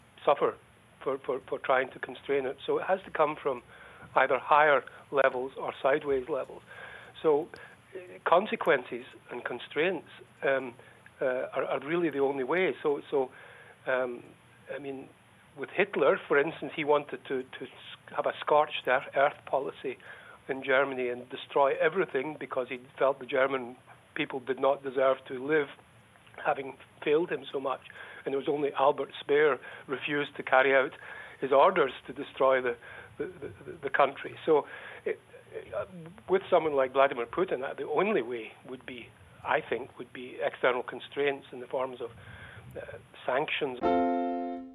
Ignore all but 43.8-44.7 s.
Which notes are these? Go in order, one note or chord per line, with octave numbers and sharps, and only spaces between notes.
C4 F4 A4